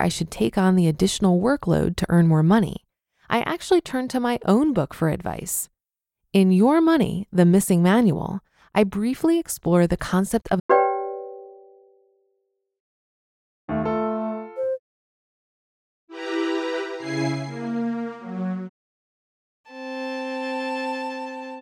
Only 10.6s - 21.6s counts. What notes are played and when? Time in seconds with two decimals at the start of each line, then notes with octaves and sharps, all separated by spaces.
10.69 G4 B4 C#5 D5 G5
13.69 D#2 A3
13.84 A3 F4 A4
14.57 C5
16.08 E4 G4 B4 A#5
16.97 C#3 E4 G#5 C7
17.45 A#3
18.19 F#3
19.71 C4 A5